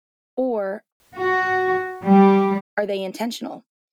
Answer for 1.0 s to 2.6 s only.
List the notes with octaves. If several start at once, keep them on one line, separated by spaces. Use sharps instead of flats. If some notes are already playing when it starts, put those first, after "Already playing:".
F#4
G3